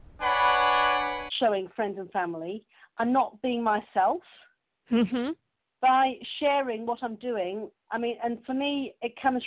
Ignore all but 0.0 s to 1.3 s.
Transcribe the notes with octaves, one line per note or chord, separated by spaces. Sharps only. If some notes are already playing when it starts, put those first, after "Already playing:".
D4 B4 C#5 F#5 G#5 B5